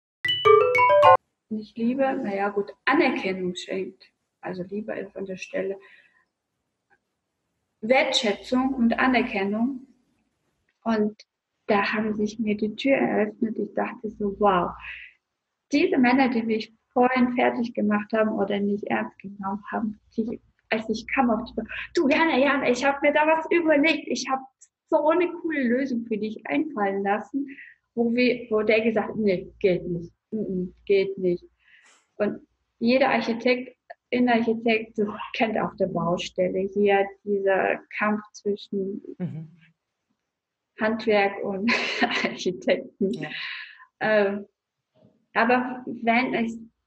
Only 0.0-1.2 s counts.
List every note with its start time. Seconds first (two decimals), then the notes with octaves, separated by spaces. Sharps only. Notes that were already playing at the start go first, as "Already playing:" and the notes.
0.25 B6 F#7
0.45 G#4 A4 D6
0.61 B4
0.75 B5 C#7
0.89 D5
1.03 C5 F#5 A5 C6 C#6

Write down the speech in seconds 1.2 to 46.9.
nicht Liebe, naja gut, Anerkennung schenkt, also Liebe ist an der Stelle, Wertschätzung und Anerkennung. Und da haben sich mir die Tür eröffnet. Ich dachte so, wow, diese Männer, die mich vorhin fertig gemacht haben oder nicht ernst genommen haben, die, als ich kam auf die, du Jana, Jana, ich habe mir da was überlegt. Ich habe so eine coole Lösung für dich einfallen lassen, wo wir, wo der gesagt nee, geht nicht, mm -mm, geht nicht. Und jeder Architekt Innenarchitekt kennt auf der Baustelle hier dieser Kampf zwischen mhm. Handwerk und Architekten. Ja. Ähm, aber wenn ich,